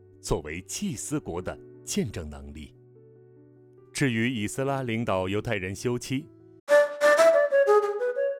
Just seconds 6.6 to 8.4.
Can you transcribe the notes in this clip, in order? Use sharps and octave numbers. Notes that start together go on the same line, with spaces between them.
D5
D5
E5
D5
C#5
G#4
G#4
B4
C#5